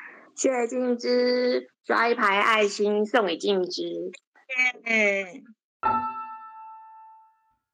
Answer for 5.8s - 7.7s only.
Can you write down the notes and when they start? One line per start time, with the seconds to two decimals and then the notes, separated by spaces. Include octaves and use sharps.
5.83 A5 E6